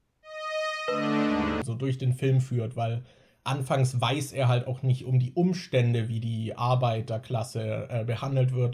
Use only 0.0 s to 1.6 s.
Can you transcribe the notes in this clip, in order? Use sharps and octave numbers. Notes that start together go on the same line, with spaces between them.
D#5
D3 A3 D4 B4
D#2 G#2 D3